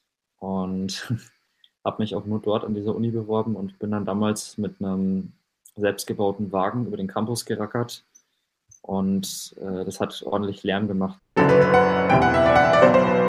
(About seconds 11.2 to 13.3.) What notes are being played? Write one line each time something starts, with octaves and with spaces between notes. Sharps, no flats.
F#1 F#2 D3 F#3 A4
B4
B4
F#5
E1 E2 C3 E3 G5
F#5
E5
D5
F#5
E5
D5
B1 B2 F#3 C5
C5
B4